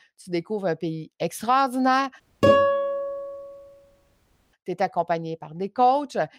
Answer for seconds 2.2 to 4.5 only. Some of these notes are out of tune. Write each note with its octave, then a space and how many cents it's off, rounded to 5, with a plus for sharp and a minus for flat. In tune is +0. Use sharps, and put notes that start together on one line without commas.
C#5 +10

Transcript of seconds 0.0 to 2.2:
Tu découvres un pays extraordinaire.